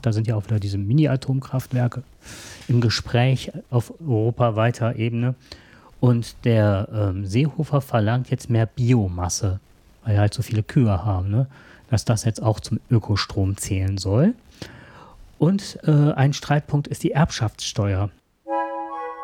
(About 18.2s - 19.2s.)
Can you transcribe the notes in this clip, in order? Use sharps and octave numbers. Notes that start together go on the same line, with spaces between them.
E4 C#5 G#5 B5
B4 G#5 C#6